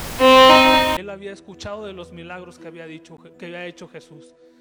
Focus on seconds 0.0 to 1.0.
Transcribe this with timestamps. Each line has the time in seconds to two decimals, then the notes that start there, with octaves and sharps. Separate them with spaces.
0.20 C4
0.50 D#4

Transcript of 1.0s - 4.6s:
él había escuchado de los milagros que había, dicho, que había hecho Jesús.